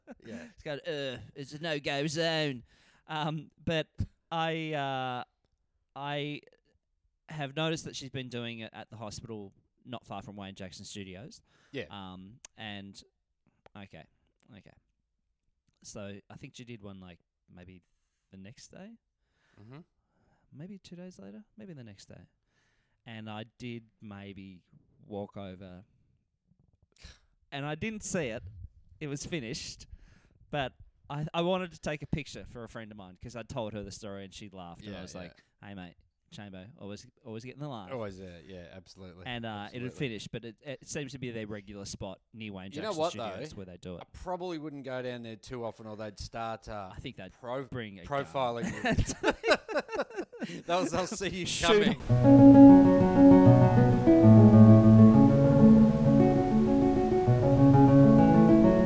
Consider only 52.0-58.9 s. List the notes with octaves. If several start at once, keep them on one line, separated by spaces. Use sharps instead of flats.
B2
C#4
C#4
C#4
F#3
F#3
F#3
C#4
F#3
B2
F#3
B3
B3
E4
A2
G#3
A2
E4
A2
A3
C#3
C#3
D#2
A3
D#2
A3
C#3
F#4
F#4
A3
C#4
F#4
F#4
F#4
B2
C#3
C#3
C#3
C#3
A3
E3
A3
E4
F#3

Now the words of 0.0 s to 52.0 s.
Yeah. He's got, uh, it's a no go zone. Um, but I uh, I have noticed that she's been doing it at the hospital not far from Wayne Jackson Studios. Yeah. Um, and okay, okay. So I think she did one like maybe the next day, mm-hmm. maybe two days later, maybe the next day. And I did maybe walk over, and I didn't see it. It was finished, but I I wanted to take a picture for a friend of mine because I told her the story and she laughed and I was yeah. like, "Hey mate, Chambo, always always getting the laugh." Always there. Yeah, absolutely. and uh, it Absolutely. had finished, but it, it seems to be their regular spot near Wayne You know Jackson what, Studios though? where they do it. I probably wouldn't go down there too often, or they'd start uh, I think they'd pro- bring a profiling. they'll, they'll see you Shoot coming.